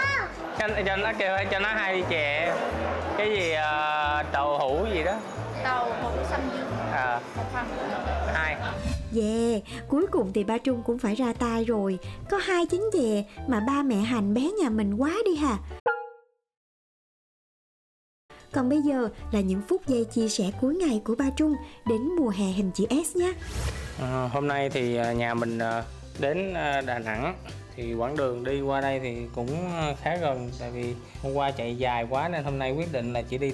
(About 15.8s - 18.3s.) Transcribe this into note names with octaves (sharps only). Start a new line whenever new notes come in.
A#4 B4 G#5 F6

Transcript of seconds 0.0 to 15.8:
Cho, cho nó kêu cho nó hai đi chè cái gì uh, tàu hũ gì đó tàu hũ xanh dương. À. Một phần. Hai. Yeah, cuối cùng thì ba Trung cũng phải ra tay rồi. Có hai trứng chè mà ba mẹ hành bé nhà mình quá đi hà.